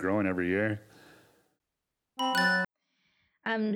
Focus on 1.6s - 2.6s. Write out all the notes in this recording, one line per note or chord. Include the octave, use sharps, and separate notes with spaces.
C4 B5
F#3 F#6 A6